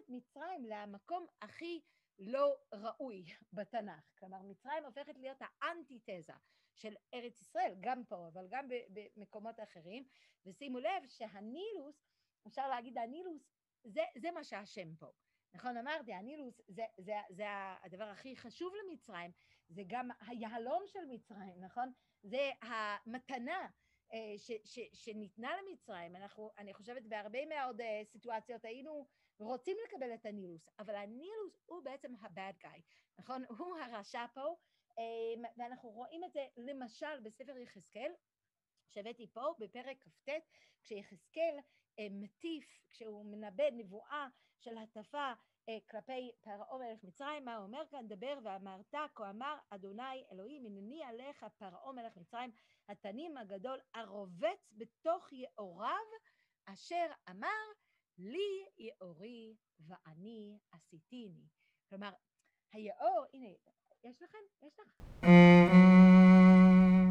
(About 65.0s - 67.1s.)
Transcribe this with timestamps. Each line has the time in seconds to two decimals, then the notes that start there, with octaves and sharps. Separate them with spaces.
65.25 F3
65.71 F#3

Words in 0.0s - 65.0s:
את מצרים למקום הכי לא ראוי בתנ"ך. כלומר, מצרים הופכת להיות האנטיתזה של ארץ ישראל, גם פה, אבל גם במקומות אחרים. ושימו לב שהנילוס, אפשר להגיד, הנילוס, זה, זה מה שהשם פה. נכון, אמרתי, הנילוס זה, זה, זה הדבר הכי חשוב למצרים, זה גם היהלום של מצרים, נכון? זה המתנה אה, ש, ש, שניתנה למצרים. אנחנו, אני חושבת, בהרבה מאוד אה, סיטואציות היינו רוצים לקבל את הנילוס, אבל הנילוס הוא בעצם ה-bad guy, נכון? הוא הרשע פה, אמ, ואנחנו רואים את זה למשל בספר יחזקאל, שהבאתי פה בפרק כ"ט, כשיחזקאל אה, מטיף, כשהוא מנבא נבואה של הטפה אה, כלפי פרעה מלך מצרים, מה הוא אומר כאן? דבר ואמרת, כה אמר אדוני אלוהים, הנני עליך פרעה מלך מצרים, התנים הגדול הרובץ בתוך יאוריו, אשר אמר לי יאורי ואני עשיתיני. כלומר, היאור, הנה, יש לכם? יש לך